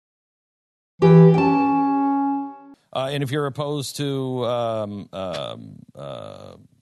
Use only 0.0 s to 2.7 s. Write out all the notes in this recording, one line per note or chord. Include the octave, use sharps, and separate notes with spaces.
E3 G4
C#4 G5 A5